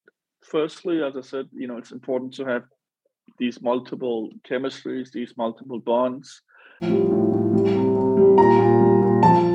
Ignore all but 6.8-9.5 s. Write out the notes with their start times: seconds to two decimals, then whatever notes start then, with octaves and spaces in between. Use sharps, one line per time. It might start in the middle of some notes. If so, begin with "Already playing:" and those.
Already playing: A2 F3
6.89 G3
7.11 A2
7.32 A2
7.53 G3
7.75 C3
7.96 C3
8.17 G3
8.38 A#2 A#5
8.59 A#2
8.80 G3
9.02 A#2
9.22 F3 A5